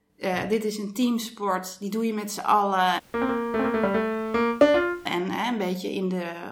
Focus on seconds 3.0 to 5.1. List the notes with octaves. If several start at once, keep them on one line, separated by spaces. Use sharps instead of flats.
A#3
C4
A#3
A3
C4
A#3
A3
G3
A3
A#3
D4
F4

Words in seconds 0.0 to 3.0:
Uh, dit is een teamsport, die doe je met z'n allen.